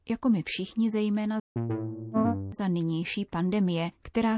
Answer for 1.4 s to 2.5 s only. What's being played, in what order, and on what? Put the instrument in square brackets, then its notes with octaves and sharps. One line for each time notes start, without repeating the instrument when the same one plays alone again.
[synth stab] A#2
A2
[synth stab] F2 [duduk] A3
[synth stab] G2 [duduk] A#3